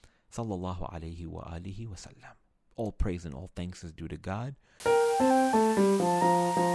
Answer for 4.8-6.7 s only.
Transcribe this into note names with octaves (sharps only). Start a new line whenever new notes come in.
A#4 G5
G5
C4 A5
G5
A3 A5
G3
F3 A5
F3 A#5
F3